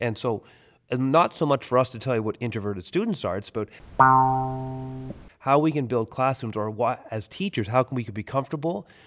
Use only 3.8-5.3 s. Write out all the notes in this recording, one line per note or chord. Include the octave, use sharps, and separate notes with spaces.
C3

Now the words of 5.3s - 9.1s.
how we can build classrooms or what, as teachers, how can we be comfortable